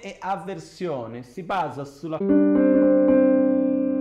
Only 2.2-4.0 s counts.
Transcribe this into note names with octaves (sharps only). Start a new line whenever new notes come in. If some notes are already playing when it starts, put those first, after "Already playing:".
Already playing: G3
D4
C4
D4
C4
C4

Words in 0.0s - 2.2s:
e avversione si basa sulla